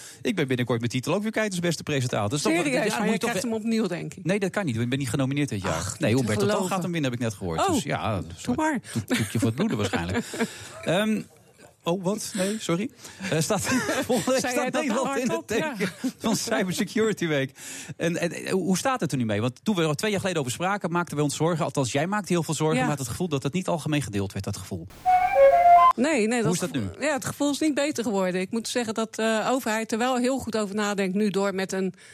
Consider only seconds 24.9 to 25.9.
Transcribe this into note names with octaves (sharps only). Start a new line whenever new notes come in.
F#5
G5
C#5
F5
F5
C6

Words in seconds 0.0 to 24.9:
Ik ben binnenkort met titel ook weer kijkers beste presentator. Dus dan- Serieus, ja, maar je toch- krijgt hem opnieuw, denk ik. Nee, dat kan niet. Ik ben niet genomineerd dit jaar. nee, Humberto Tan gaat hem winnen, heb ik net gehoord. Oh, dus ja, doe maar. Toetje voor het bloeden waarschijnlijk. Ehm, oh, wat? Nee, sorry. Eh staat volgende staat Nederland in het? Ja. teken van Cybersecurity Week. En, en eh, hoe staat het er nu mee? Want toen we er twee jaar geleden over spraken, maakten we ons zorgen. Althans, jij maakte heel veel zorgen. Ja. Maar had het gevoel dat het niet algemeen gedeeld werd, dat gevoel.